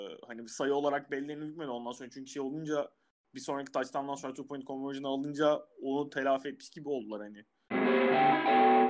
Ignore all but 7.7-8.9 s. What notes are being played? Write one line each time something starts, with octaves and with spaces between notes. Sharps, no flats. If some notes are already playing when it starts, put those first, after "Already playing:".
G#2 C3 F3 F#3
A#3 B3 G4 A4 C5 C#5
A#2 D3 A#3 F#4 E5 G5
D#4 B5
B3 F#4 A4 C#5 E5 G5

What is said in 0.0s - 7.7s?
hani bir sayı olarak belirlenip bitmedi ondan sonra çünkü şey olunca bir sonraki touchdown'dan sonra two point conversion alınca onu telafi etmiş gibi oldular hani.